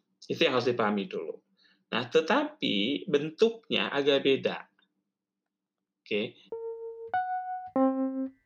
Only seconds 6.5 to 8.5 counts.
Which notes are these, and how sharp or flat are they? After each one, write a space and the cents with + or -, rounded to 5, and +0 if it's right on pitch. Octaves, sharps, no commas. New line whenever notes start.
A#4 -35
F#5 -5
C4 +20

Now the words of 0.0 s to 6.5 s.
itu yang harus dipahami dulu. Nah, tetapi bentuknya agak beda. Oke,